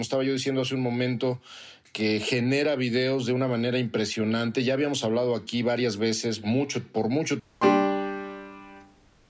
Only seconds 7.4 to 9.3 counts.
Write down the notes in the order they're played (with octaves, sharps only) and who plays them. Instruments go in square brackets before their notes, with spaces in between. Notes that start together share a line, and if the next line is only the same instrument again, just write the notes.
[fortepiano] G3 D4 G5 C6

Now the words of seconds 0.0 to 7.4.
estaba yo diciendo hace un momento? Que genera videos de una manera impresionante. Ya habíamos hablado aquí varias veces, mucho, por mucho